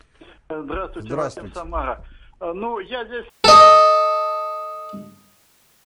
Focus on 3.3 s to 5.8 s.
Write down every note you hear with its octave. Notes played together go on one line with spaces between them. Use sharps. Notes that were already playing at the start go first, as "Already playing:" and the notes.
A4 D#5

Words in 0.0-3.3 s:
Здравствуйте, Здравствуйте. Вадим Самара. Э, ну, я здесь